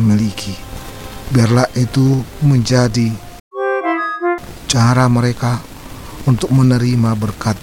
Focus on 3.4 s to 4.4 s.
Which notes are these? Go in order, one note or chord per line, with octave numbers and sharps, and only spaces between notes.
G4 C5 C#6
E4 F5 C6
D#6 G#6
F4